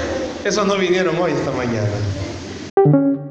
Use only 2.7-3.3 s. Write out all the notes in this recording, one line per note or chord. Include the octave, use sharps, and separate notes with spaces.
G4
D3
C#4